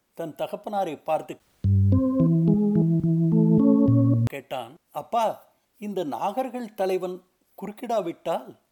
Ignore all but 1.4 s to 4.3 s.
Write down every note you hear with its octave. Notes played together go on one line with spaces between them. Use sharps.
G2
C4
E3
G#3
E3
E3
A3
C#4
A#2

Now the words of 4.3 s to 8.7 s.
கேட்டான் அப்பா இந்த நாகர்கள் தலைவன் குறுக்கிடாவிட்டால்